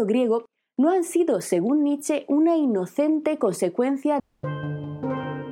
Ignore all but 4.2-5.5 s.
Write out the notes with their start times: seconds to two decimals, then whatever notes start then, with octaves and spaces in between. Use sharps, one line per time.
4.43 D3 C5
4.63 D3
4.84 D3
5.03 C4 A#4
5.10 C5
5.17 A#4
5.23 D3